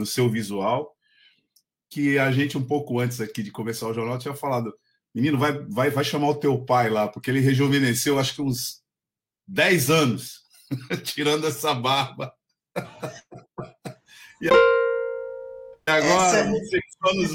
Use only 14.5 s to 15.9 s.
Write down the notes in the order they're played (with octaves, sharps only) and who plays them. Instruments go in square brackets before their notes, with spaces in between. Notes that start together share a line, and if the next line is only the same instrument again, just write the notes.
[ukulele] A#4 C5